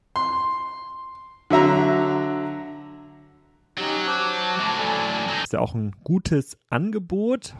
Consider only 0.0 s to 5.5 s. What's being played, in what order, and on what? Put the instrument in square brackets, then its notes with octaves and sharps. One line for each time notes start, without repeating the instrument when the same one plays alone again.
[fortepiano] C6
D3 F#3 E5 A#5
[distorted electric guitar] F#3 [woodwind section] C#4 D#4 [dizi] G4
[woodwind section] C5 D6 [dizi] A5
[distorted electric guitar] F#2 A2
[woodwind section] A4 D5 G#5
[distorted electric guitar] F#3 D#4